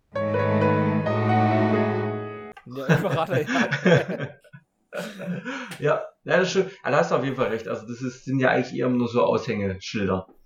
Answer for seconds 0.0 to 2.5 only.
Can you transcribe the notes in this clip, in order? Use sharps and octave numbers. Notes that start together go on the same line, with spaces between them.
G#2 D#3 A3 C#5
B4
C#5
B4
A2 G#3 D#4 F#4 D#5
F#5
E5
G#4